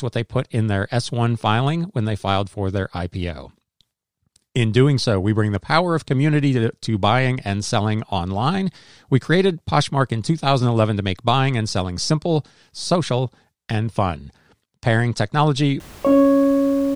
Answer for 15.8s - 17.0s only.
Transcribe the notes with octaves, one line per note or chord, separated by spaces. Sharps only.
C#4 C#5